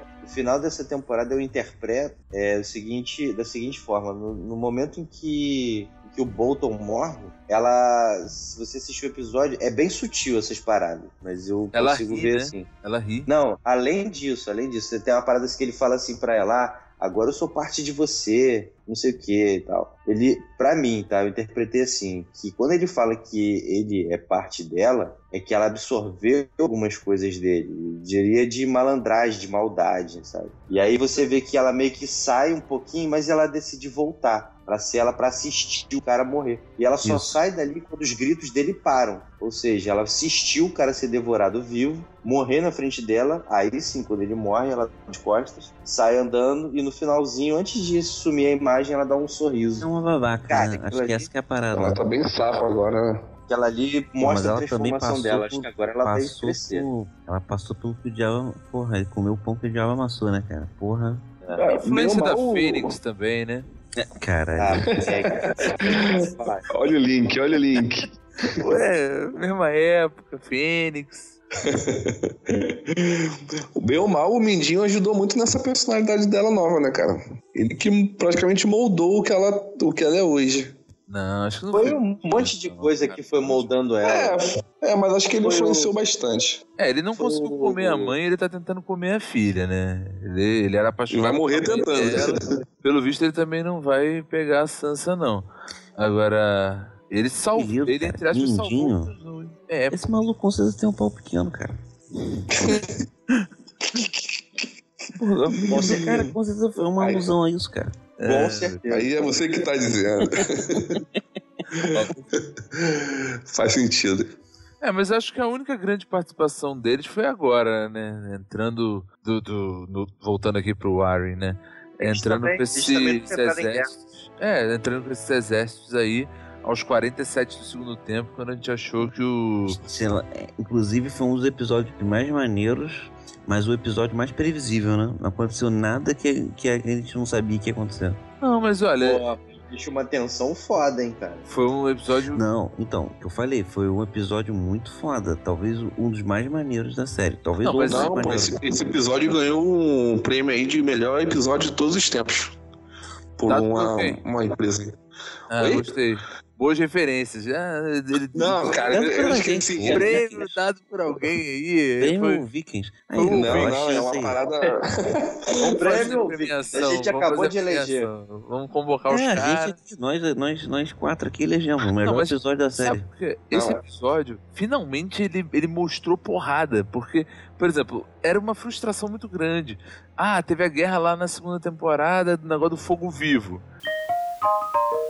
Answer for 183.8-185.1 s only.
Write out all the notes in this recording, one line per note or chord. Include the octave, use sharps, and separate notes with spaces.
D#5 A#6 G7
F5
D#5 G#5 C6 D#6
D#6
D5 A#5 C6
A#4 D#5